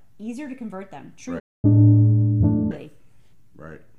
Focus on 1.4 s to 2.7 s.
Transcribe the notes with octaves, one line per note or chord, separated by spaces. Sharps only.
A2 G#3 D4
F#2 E3 A3 D4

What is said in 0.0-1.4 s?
Easier to convert them, truly.